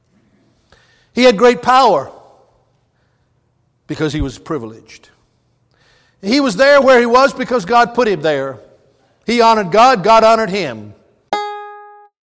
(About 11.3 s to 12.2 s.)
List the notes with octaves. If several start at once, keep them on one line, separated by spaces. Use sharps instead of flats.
G#4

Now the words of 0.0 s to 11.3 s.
He had great power because he was privileged. He was there where he was because God put him there. He honored God, God honored him